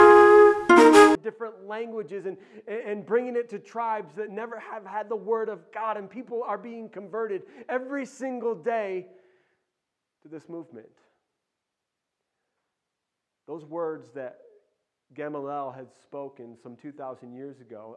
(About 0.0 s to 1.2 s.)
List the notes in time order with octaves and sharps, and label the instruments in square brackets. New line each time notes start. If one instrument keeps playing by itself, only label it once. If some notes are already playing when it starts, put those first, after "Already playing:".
Already playing: [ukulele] F4 [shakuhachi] G#4
[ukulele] F4
[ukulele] D#4 [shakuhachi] A#4
[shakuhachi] G#4